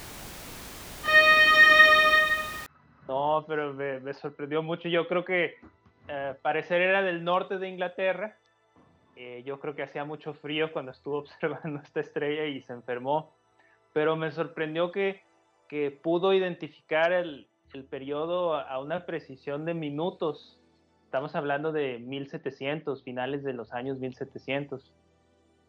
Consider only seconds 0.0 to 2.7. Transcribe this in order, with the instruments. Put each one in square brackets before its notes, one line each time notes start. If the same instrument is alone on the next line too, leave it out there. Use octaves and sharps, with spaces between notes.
[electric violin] D#5 A#6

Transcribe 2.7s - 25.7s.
No, pero me, sorprendió mucho. Yo creo que eh, parecer era del norte de Inglaterra. Eh, yo creo que hacía mucho frío cuando estuvo observando esta estrella y se enfermó. Pero me sorprendió que, que pudo identificar el, el periodo a, a una precisión de minutos. Estamos hablando de 1700, finales de los años 1700.